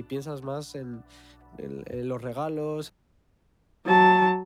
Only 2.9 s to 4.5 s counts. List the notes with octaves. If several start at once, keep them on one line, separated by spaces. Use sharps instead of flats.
F#3 A5